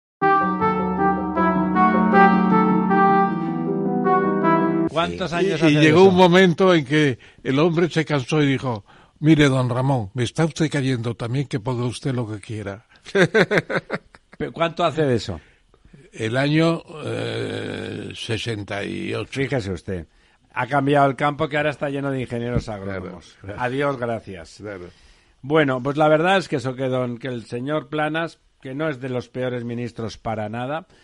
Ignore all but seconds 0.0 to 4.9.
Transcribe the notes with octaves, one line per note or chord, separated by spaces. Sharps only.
D#3 G4
F#3
D#2 A4
F#3
D#3 G4
F#3
F#3 E4
D#3
A3 F#4
F#3
F#3 G4
D#3
D#3 A4
D#3
D#3 G4
D#3
E3
B3
G3
B3
G3 F#4
D#4
E3 E4
E3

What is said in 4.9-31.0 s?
¿Cuántos Y- años Y, hace llegó eso? un momento en que el hombre se cansó y dijo, mire, don Ramón, me está usted cayendo también que ponga usted lo que quiera. ¿Cuánto hace de eso? El año eh, 68. Fíjese usted. Ha cambiado el campo que ahora está lleno de ingenieros agrónomos. Claro. Adiós, gracias. Claro. Bueno, pues la verdad es que eso que, don, que el señor Planas, que no es de los peores ministros para nada,